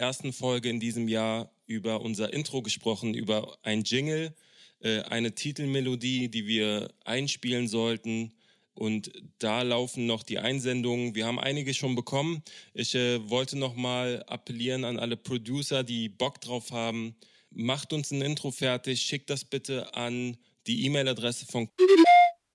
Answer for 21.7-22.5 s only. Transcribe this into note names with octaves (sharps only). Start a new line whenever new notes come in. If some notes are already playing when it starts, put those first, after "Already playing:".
F#4
G4
E4
F5